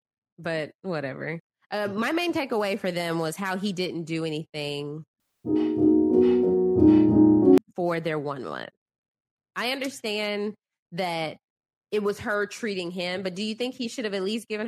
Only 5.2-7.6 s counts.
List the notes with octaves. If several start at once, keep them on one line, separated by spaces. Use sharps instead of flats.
B2 A#3 D#4 G#4
B2 A#3 D#4 G#4
F#3 B3 F#4 A#4
F#3 B3 F#4 A#4
A#2 G#3 D#4
A#2 G#3 D#4
F#3 C#4 F#4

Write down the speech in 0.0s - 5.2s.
but whatever. Uh, my main takeaway for them was how he didn't do anything